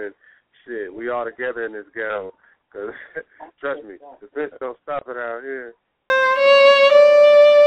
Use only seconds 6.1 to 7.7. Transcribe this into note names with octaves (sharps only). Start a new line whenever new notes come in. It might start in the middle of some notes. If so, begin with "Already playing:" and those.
Already playing: C5
C#5
D5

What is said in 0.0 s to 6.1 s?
And shit, we all together in this ghetto. Cause trust me, the bitch don't stop it out here.